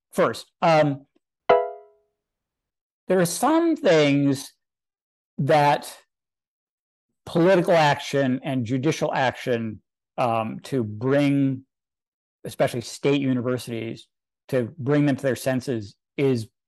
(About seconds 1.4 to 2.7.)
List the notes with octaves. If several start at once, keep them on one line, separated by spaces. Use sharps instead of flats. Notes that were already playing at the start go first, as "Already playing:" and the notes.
G#4 B4 E5 F5 B5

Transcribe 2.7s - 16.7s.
there are some things that political action and judicial action um, to bring, especially state universities, to bring them to their senses is